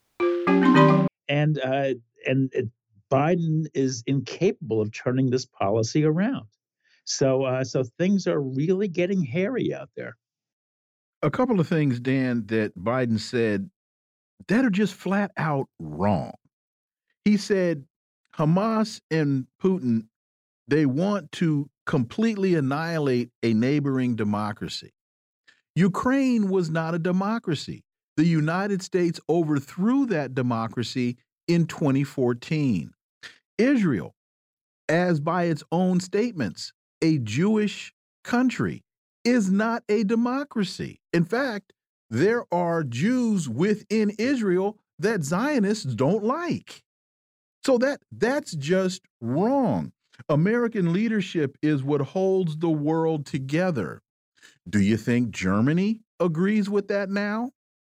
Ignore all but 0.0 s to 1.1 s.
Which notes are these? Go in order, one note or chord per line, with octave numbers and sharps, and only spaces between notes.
F4 C5
F#3 C#4 G4 G5
B3 C4 D#4 C6
D#3 C4 G4 D5 B5 C6
F#3 G5